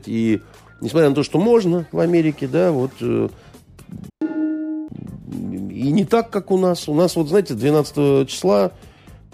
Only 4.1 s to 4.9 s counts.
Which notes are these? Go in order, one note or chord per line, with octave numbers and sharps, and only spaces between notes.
D#4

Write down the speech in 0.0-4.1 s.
И несмотря на то, что можно в Америке, да, вот э,